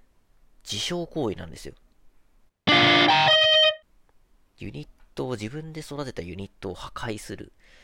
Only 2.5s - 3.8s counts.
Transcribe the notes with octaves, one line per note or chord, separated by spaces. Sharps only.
D4 F4
G5 A#5
D#5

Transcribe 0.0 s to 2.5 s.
自傷行為なんですよ。